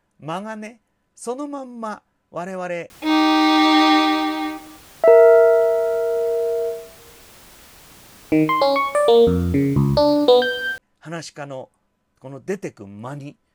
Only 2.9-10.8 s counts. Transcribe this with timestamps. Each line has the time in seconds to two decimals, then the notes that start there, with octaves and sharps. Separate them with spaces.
3.04 D#4 G4
5.04 A#4 E5
8.32 D#3
8.49 C6
8.62 C#4
8.76 C#6
8.95 D5
9.08 A#3
9.27 F2
9.54 C#3
9.76 C#2
9.97 D4
10.28 B3
10.42 G6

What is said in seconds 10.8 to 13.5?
話し家のこの出てく間に